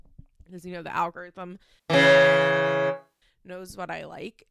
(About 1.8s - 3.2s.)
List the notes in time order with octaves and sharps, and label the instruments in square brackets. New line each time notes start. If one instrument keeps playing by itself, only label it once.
[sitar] C#3 E3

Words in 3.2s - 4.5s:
knows what I like.